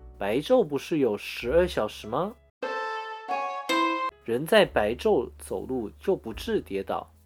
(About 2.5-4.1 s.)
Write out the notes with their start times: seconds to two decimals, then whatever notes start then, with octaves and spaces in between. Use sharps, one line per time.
2.62 A4 C5
3.28 C#5 F#5 G#5
3.69 E4 C5 C6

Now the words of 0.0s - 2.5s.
白昼不是有十二小时吗？